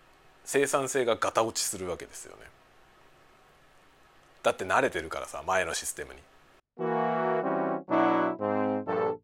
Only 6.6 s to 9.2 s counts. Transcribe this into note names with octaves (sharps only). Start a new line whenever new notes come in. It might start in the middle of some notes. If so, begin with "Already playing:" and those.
E3 A#3 F#4
E3 G3 C4 C#4 E4 F#4
B2 F#3 D4 E4
G#2 C4
A#1 G2 A4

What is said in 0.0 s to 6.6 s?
生産性がガタ落ちするわけですよね。だって慣れてるからさ前のシステムに。